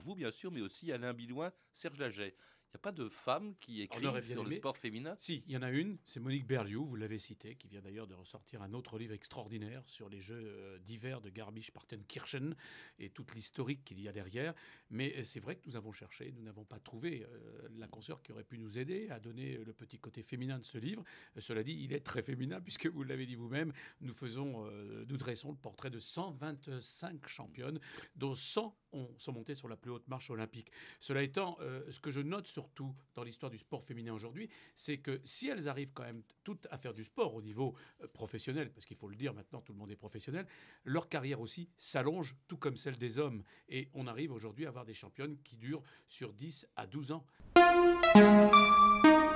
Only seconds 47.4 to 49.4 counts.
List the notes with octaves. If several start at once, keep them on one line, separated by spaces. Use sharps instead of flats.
F4
E5
G#3
D6
D#4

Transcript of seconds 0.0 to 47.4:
vous, bien sûr, mais aussi Alain Bilouin, Serge Laget. Il n'y a pas de femmes qui écrivent sur le sport féminin? Si, il y en a une, c'est Monique Berliou, vous l'avez cité, qui vient d'ailleurs de ressortir un autre livre extraordinaire sur les jeux euh, d'hiver de Garmisch-Partenkirchen et toute l'historique qu'il y a derrière. Mais euh, c'est vrai que nous avons cherché, nous n'avons pas trouvé euh, la consoeur qui aurait pu nous aider à donner le petit côté féminin de ce livre. cela dit, il est très féminin, puisque vous l'avez dit vous-même, nous faisons, nous dressons le portrait de 125 championnes, dont 100 ont, sont montées sur la plus haute marche olympique. Cela étant, ce que je note surtout dans l'histoire du sport féminin aujourd'hui, c'est que si elles arrivent quand même toutes à faire du sport au niveau euh, professionnel, parce qu'il faut le dire maintenant, tout le monde est professionnel, leur carrière aussi s'allonge, tout comme celle des hommes. Et on arrive aujourd'hui à avoir des championnes qui durent sur 10 à 12 ans.